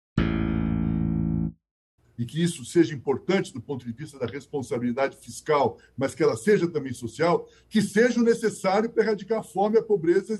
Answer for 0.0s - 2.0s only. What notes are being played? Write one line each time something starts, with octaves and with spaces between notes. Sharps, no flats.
A1 E2 G#2